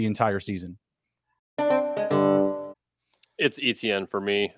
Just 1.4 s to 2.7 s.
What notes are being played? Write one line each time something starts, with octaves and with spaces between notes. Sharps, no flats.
D4
C4
G#3
G2 D3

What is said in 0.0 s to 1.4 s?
entire season?